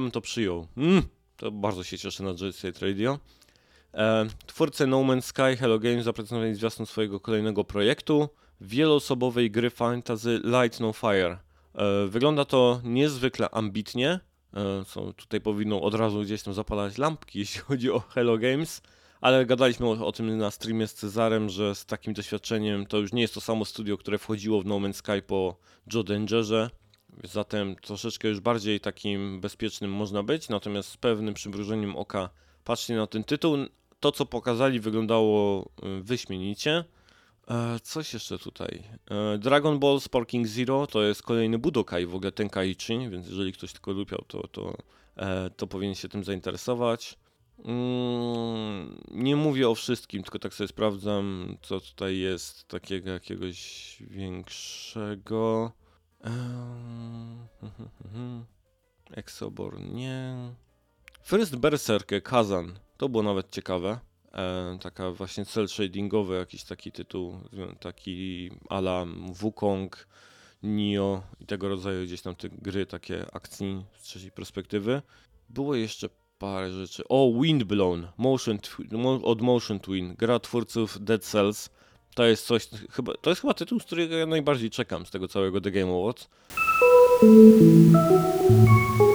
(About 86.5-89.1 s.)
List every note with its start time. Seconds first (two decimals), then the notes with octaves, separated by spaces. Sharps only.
86.57 E6
86.81 B4
87.22 A3
87.61 E3
87.94 E5
88.10 F#4
88.49 A2
88.67 C#6
89.00 G#4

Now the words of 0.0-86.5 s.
bym to przyjął. Mm, to bardzo się cieszę na Jet Set Radio. E, twórcy No Man's Sky Hello Games zaprezentowali zwiastun swojego kolejnego projektu, wieloosobowej gry fantasy Light No Fire. E, wygląda to niezwykle ambitnie. E, tutaj powinno od razu gdzieś tam zapalać lampki, jeśli chodzi o Hello Games. Ale gadaliśmy o, o, tym na streamie z Cezarem, że z takim doświadczeniem to już nie jest to samo studio, które wchodziło w No Man's Sky po Joe Dangerze. Zatem troszeczkę już bardziej takim bezpiecznym można być, natomiast z pewnym przymrużeniem oka patrzcie na ten tytuł. To, co pokazali, wyglądało y, wyśmienicie. E, coś jeszcze tutaj. E, Dragon Ball Sparking Zero to jest kolejny Budokai, w ogóle Tenkaichi, więc jeżeli ktoś tylko lubiał, to, to, e, to powinien się tym zainteresować. Mm, nie mówię o wszystkim, tylko tak sobie sprawdzam, co tutaj jest takiego jakiegoś większego. Exoborn nie. First Berserker Kazan. To było nawet ciekawe e, taka właśnie cel shadingowy, jakiś taki tytuł, taki ala Wukong, Nio i tego rodzaju gdzieś tam te gry, takie akcji z trzeciej perspektywy. Było jeszcze parę rzeczy. O, Windblown, motion, od Motion Twin, gra twórców Dead Cells. To jest coś, chyba, to jest chyba tytuł, z którego ja najbardziej czekam z tego całego The Game Awards.